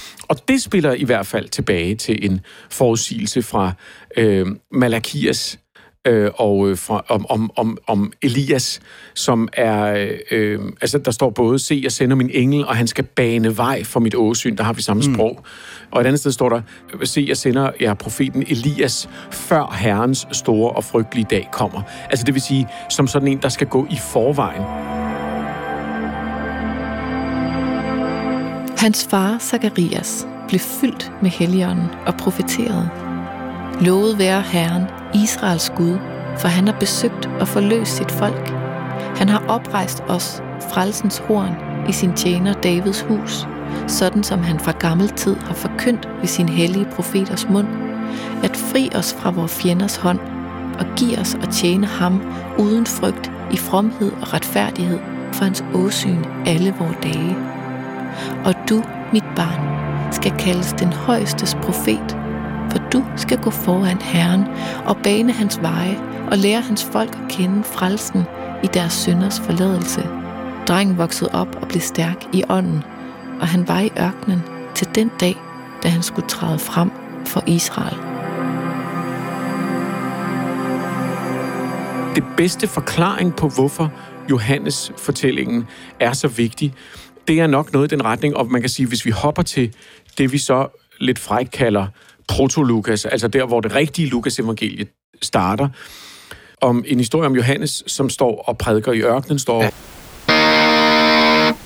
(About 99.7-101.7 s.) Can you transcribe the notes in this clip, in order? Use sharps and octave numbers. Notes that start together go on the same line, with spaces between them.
A#3 D#4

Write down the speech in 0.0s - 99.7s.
Og det spiller i hvert fald tilbage til en forudsigelse fra øh, Malakias øh, og øh, fra, om, om, om, om Elias, som er, øh, altså der står både, se, jeg sender min engel, og han skal bane vej for mit åsyn, der har vi samme mm. sprog. Og et andet sted står der, se, jeg sender ja, profeten Elias, før Herrens store og frygtelige dag kommer. Altså det vil sige, som sådan en, der skal gå i forvejen. Hans far, Zacharias, blev fyldt med helligånden og profeterede. Lovet være Herren, Israels Gud, for han har besøgt og forløst sit folk. Han har oprejst os, frelsens horn, i sin tjener Davids hus, sådan som han fra gammel tid har forkyndt ved sin hellige profeters mund, at fri os fra vores fjenders hånd og give os at tjene ham uden frygt i fromhed og retfærdighed for hans åsyn alle vores dage. Og du, mit barn, skal kaldes den højestes profet, du skal gå foran Herren og bane hans veje og lære hans folk at kende frelsen i deres synders forladelse. Drengen voksede op og blev stærk i ånden, og han var i ørkenen til den dag, da han skulle træde frem for Israel. Det bedste forklaring på, hvorfor Johannes fortællingen er så vigtig, det er nok noget i den retning, og man kan sige, hvis vi hopper til det, vi så lidt frækt kalder proto-Lukas, altså der, hvor det rigtige Lukas-evangeliet starter, om en historie om Johannes, som står og prædiker i ørkenen, står og ja.